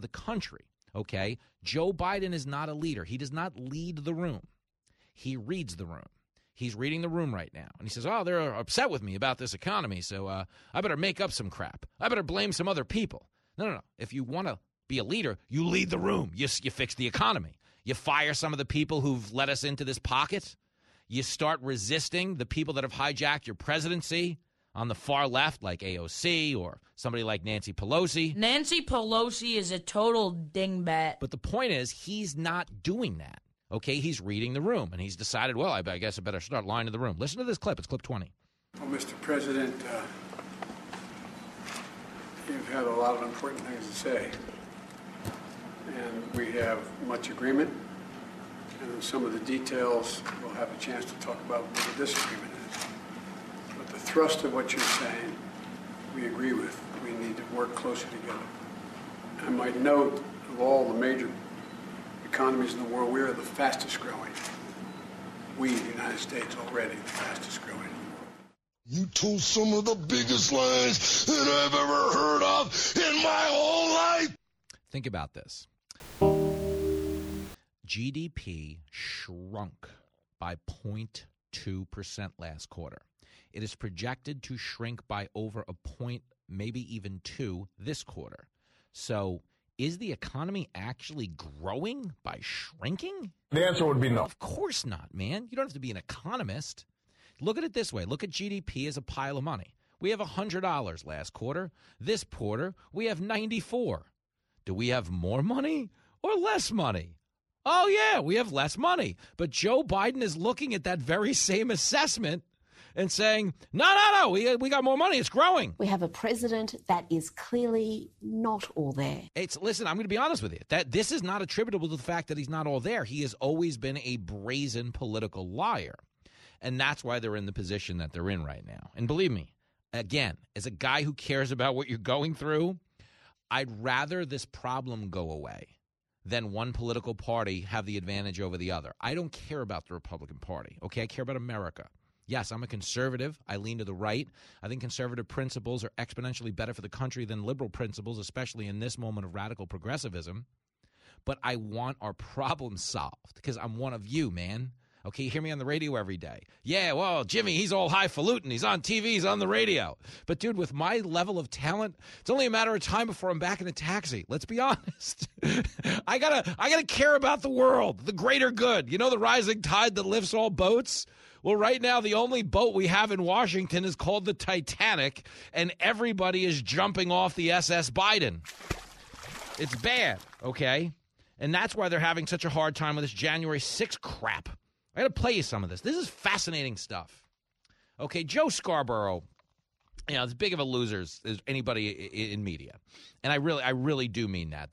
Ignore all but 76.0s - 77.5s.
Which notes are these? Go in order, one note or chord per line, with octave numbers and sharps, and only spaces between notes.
D#2 G3 D#4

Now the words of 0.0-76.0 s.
the country. Okay? Joe Biden is not a leader. He does not lead the room, he reads the room. He's reading the room right now. And he says, Oh, they're upset with me about this economy, so uh, I better make up some crap. I better blame some other people. No, no, no. If you want to be a leader, you lead the room. You, you fix the economy. You fire some of the people who've led us into this pocket. You start resisting the people that have hijacked your presidency on the far left, like AOC or somebody like Nancy Pelosi. Nancy Pelosi is a total dingbat. But the point is, he's not doing that. Okay, he's reading the room, and he's decided, well, I, guess I better start lying to the room. Listen to this clip. It's clip 20. Well, Mr. President, uh, you've had a lot of important things to say, and we have much agreement. And some of the details we'll have a chance to talk about what the disagreement is. But the thrust of what you're saying, we agree with. We need to work closer together. I might note of all the major economies in the world, we are the fastest growing. We, in the United States, already the fastest growing. You told some of the biggest lies that I've ever heard of in my whole life. Think about this